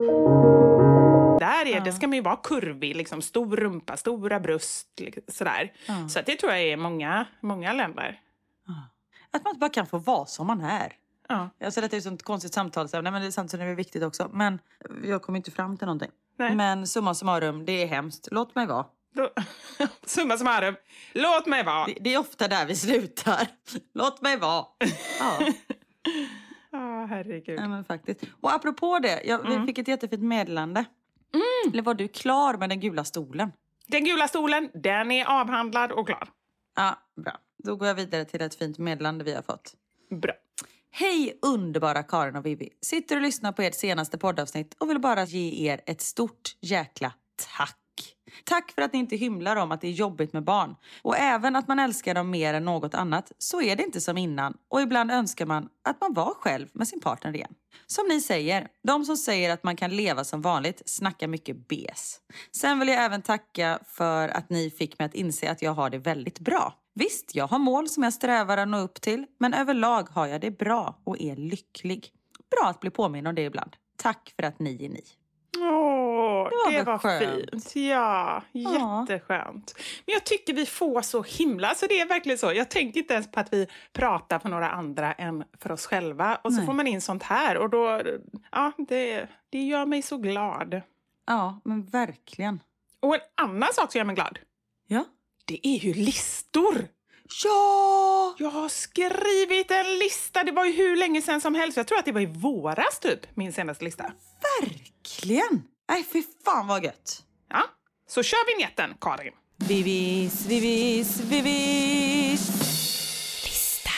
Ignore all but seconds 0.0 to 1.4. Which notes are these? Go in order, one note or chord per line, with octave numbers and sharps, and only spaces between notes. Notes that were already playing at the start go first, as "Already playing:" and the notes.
Already playing: A#3
D#4
C#3
A#3
A#3
C#3
D#4
D#4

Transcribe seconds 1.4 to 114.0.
Där är, det ska man ju vara kurvig, liksom, stor rumpa, stora bröst, liksom, sådär. Så att det tror jag är i många, många länder. Att man inte bara kan få vara som man är. Ja. Alltså det är ett sånt konstigt samtal, så, nej, men det är sant så det är viktigt också. Men jag kommer inte fram till någonting. Nej. Men summa summarum, det är hemskt. Låt mig vara. Summa summarum, låt mig vara. Det, det är ofta där vi slutar. Låt mig vara. Ja. Ja, herregud. Ja, men faktiskt. Och apropå det, jag, Mm. vi fick ett jättefint meddelande. Eller var du klar med den gula stolen? Den gula stolen, den är avhandlad och klar. Ja, bra. Då går jag vidare till ett fint meddelande vi har fått. Bra. Hej underbara Karin och Vivi. Sitter och lyssnar på ert senaste poddavsnitt och vill bara ge er ett stort jäkla tack. Tack för att ni inte hymlar om att det är jobbigt med barn. Och även att man älskar dem mer än något annat så är det inte som innan. Och ibland önskar man att man var själv med sin partner igen. Som ni säger, de som säger att man kan leva som vanligt snackar mycket bes. Sen vill jag även tacka för att ni fick mig att inse att jag har det väldigt bra. Visst, jag har mål som jag strävar att nå upp till, men överlag har jag det bra och är lycklig. Bra att bli påminn om det ibland. Tack för att ni är ni. Åh, Det var det var skönt? fint. Ja, Ja. jätteskönt. Men jag tycker vi får så himla, alltså det är verkligen så. Jag tänker inte ens på att vi pratar för några andra än för oss själva. Och så Nej. får man in sånt här och då, ja, det, det gör mig så glad. Ja, men verkligen. Och en annan sak som gör mig glad, Ja. det är ju listor. Ja! Jag har skrivit en lista, det var ju hur länge sedan som helst. Jag tror att det var i våras typ, min senaste lista. Verkligen! Nej, fy fan vad gött. Ja, så kör vignetten, Karin. Vivis, vivis, vivis.